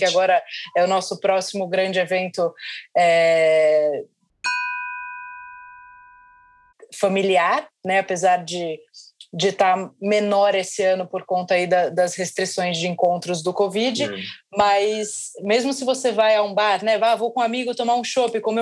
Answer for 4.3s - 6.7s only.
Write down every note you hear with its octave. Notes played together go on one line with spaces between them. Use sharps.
B5 F#6 G6 D#7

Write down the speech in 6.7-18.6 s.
familiar, né? Apesar de de estar tá menor esse ano por conta aí da, das restrições de encontros do Covid, uhum. mas mesmo se você vai a um bar, né, vá, vou com um amigo tomar um chopp, comer